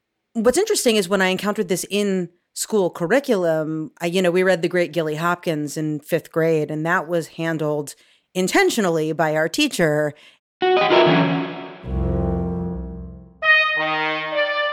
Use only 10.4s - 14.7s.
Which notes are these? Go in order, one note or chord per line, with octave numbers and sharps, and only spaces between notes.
F#4
G4 D#5
F4 F#4 A#4 B4 D#5 E5
D3 E3 F#3 C4 C#4
C2 F2
D#5
D#3
D5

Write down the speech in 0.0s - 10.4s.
what's interesting is when I encountered this in school curriculum, I, you know, we read The Great Gilly Hopkins in fifth grade, and that was handled intentionally by our teacher,